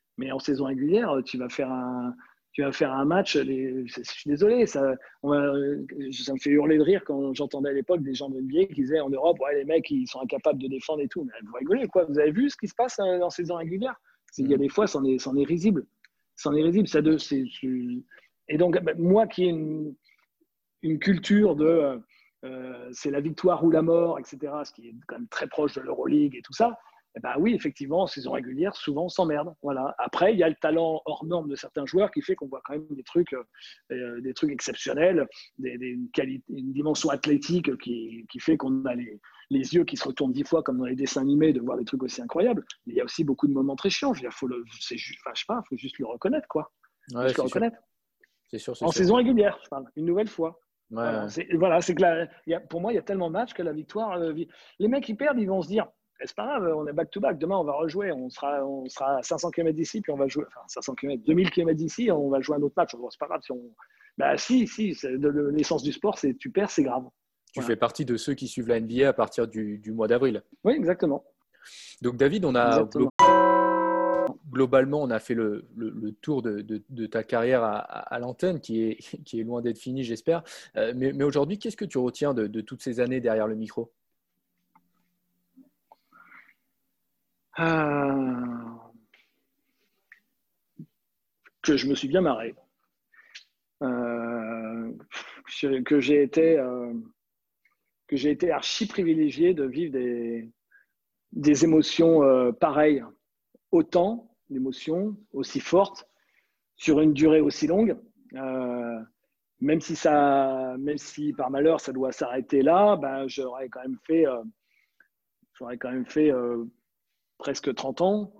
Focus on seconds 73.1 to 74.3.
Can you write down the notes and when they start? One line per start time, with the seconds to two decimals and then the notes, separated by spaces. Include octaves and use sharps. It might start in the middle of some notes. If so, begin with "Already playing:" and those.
73.19 F#3 E4 C5 B5